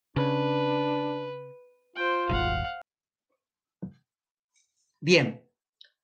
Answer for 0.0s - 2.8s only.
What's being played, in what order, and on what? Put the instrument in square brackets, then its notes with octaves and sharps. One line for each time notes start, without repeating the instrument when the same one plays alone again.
[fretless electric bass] C#3 [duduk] D4 [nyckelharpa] B4
[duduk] F4 [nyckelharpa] C5 G5
[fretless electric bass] D#1 G#1 [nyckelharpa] F5 F#5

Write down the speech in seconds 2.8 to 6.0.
Bien,